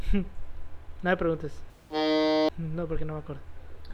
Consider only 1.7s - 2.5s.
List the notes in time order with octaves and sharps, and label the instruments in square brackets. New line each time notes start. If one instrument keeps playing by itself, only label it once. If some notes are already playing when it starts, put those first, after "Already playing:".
[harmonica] D#3